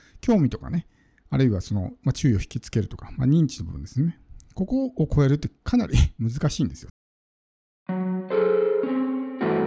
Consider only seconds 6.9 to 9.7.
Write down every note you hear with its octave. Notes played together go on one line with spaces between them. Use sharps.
F#3
G#4 A4 C5
C4 C#4
G2 B2 E3 A3 C4 F#4